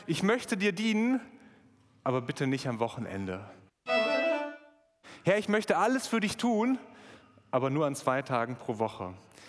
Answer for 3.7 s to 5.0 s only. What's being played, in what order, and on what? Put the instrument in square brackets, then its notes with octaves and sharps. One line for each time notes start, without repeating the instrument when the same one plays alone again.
[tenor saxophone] B3 [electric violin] E5
[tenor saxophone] A3
D4
C4
E4
D4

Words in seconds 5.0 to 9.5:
Herr, ich möchte alles für dich tun, aber nur an zwei Tagen pro Woche.